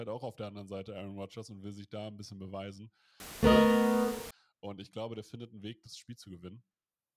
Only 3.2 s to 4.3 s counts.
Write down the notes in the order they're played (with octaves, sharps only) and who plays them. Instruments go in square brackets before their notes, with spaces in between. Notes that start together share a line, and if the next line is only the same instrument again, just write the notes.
[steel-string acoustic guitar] A3 B3 A#4 D#5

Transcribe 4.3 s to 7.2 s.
Und ich glaube, der findet einen Weg, das Spiel zu gewinnen.